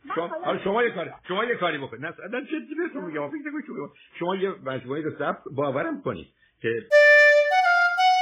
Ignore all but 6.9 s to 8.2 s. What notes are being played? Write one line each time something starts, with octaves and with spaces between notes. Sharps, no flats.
D5
F#5
F#5
F5
F#5